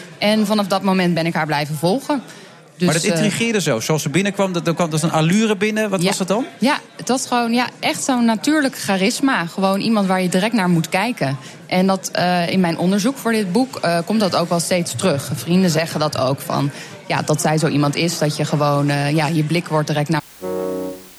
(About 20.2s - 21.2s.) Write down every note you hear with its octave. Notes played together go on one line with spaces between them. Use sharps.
F#2 D#3 F#3 C#4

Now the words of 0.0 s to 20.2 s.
En vanaf dat moment ben ik haar blijven volgen. Dus, maar dat eh, intrigeerde zo. Zoals ze binnenkwam, dat, er kwam dus een allure binnen. Wat Ja. was dat dan? Ja, het was gewoon ja, echt zo'n natuurlijk charisma. Gewoon iemand waar je direct naar moet kijken. En dat eh, in mijn onderzoek voor dit boek eh, komt dat ook wel steeds terug. Vrienden zeggen dat ook van ja, dat zij zo iemand is dat je gewoon ja, je blik wordt direct naar